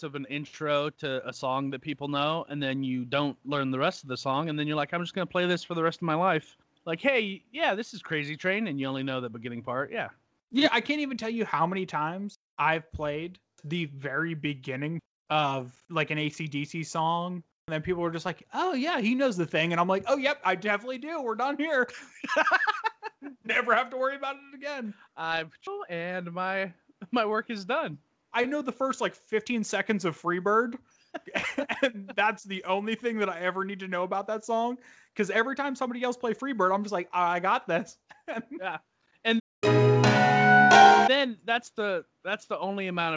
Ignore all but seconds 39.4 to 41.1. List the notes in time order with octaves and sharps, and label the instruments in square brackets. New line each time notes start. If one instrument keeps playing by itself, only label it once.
[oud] B2 D#4 G#4
[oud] C#3 G#3 [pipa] B3 [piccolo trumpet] F#5
[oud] G#3 [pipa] F4 A#4 G5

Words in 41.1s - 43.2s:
then that's the that's the only amount